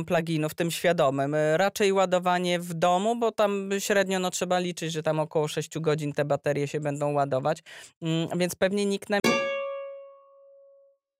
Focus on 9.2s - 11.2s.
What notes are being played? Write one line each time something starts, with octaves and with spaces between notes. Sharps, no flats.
C#5 D6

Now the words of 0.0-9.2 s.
pluginów, tym świadomym, y, raczej ładowanie w domu, bo tam średnio no, trzeba liczyć, że tam około 6 godzin te baterie się będą ładować, y, więc pewnie nikt na